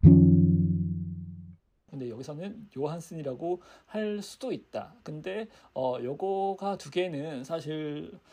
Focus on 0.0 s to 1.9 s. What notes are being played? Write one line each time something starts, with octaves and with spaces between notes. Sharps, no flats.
F#2 D#3 F3 C#4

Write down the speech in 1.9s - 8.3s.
근데 여기서는 요한슨이라고 할 수도 있다. 근데 어 요거가 두 개는 사실